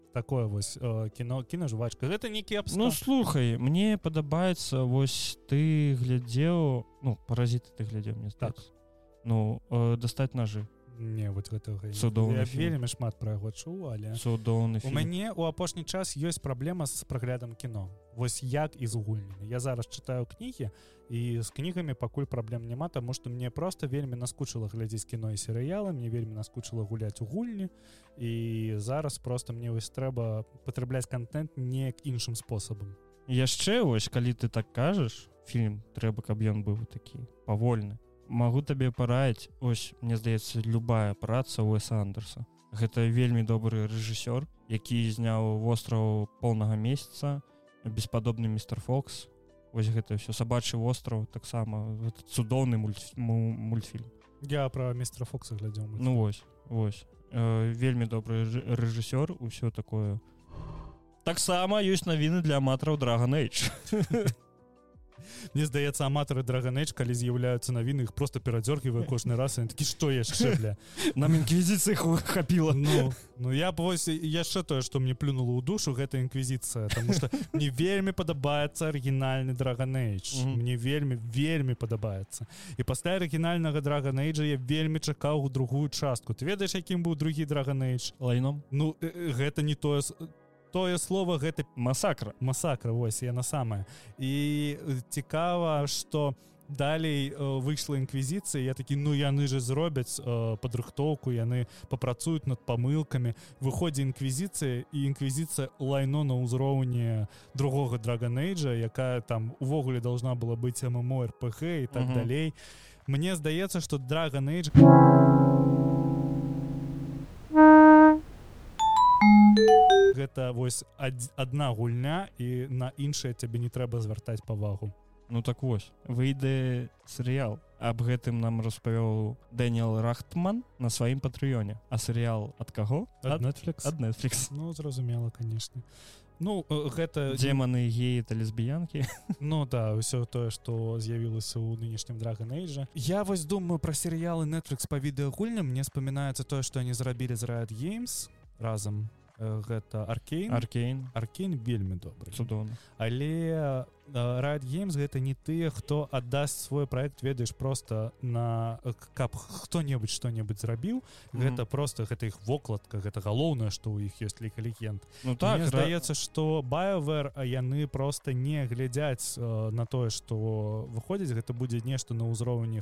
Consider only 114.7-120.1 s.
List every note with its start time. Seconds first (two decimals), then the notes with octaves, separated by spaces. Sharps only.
114.75 C#3 E3 C4 C#4 E4
117.53 D#4
118.79 A5
118.97 B5
119.21 G#3
119.57 A4
119.68 F#5
119.90 G4